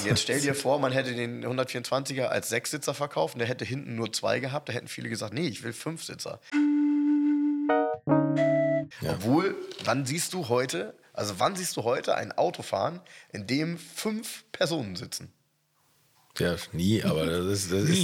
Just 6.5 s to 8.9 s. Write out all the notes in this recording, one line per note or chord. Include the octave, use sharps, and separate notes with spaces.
D4
A#4 D#5 F#5
D3 C#4 D#4
E5